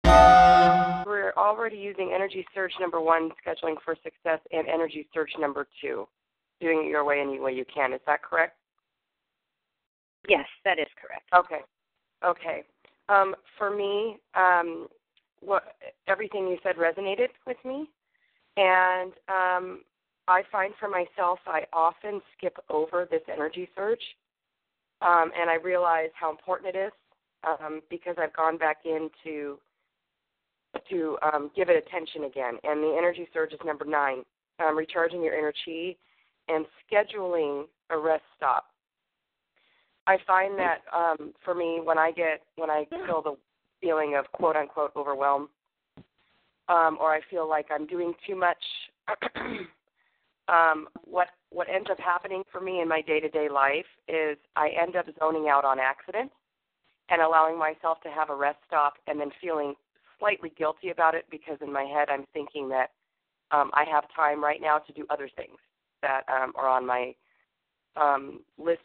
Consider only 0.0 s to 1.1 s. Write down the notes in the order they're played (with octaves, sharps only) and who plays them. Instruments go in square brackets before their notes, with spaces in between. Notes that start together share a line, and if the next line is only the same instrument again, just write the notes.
[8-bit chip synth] A#1 D#6 [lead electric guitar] F3 [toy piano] F4 E5 A5 [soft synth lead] F#5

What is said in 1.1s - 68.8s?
were already using Energy surge number one, scheduling for success, and Energy surge number two, doing it your way any way you can. Is that correct? Yes, that is correct. Okay. Okay. Um, for me, um, what everything you said resonated with me, and um, I find for myself I often skip over this energy surge, um, and I realize how important it is um, because I've gone back into to um, give it attention again. And the energy surge is number nine, um, recharging your inner chi and scheduling a rest stop. I find that um, for me, when I get when I feel the feeling of quote unquote overwhelm, um, or I feel like I'm doing too much, um, what what ends up happening for me in my day to day life is I end up zoning out on accident and allowing myself to have a rest stop and then feeling slightly guilty about it because in my head I'm thinking that um, I have time right now to do other things that um, are on my um, list